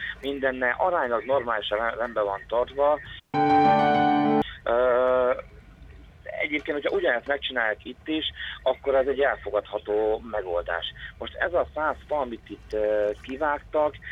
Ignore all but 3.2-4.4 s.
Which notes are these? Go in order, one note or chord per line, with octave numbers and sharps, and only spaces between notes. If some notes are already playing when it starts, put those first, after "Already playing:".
D3 G5
G5
A3 D4 G5
F#5
D3 F#5
A3